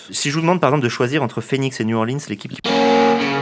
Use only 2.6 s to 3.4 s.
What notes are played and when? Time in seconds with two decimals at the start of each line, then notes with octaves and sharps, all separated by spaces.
2.66 A#3 C#4
3.21 C#3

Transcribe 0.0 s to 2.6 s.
Si je vous demande par exemple de choisir entre Phoenix et New Orleans, l'équipe qui